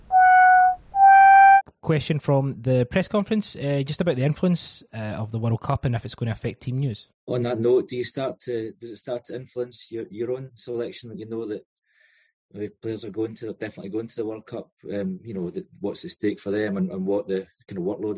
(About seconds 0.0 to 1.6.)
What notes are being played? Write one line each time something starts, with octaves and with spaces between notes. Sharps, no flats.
F#5
G5